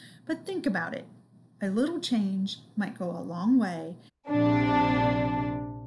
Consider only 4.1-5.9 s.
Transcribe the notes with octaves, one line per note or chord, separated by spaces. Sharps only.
A#1 C3 D4